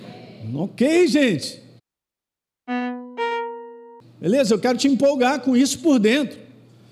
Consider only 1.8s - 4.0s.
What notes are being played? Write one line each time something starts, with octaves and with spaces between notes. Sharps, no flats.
B3
A#4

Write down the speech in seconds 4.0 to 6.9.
Beleza? Eu quero te empolgar com isso por dentro,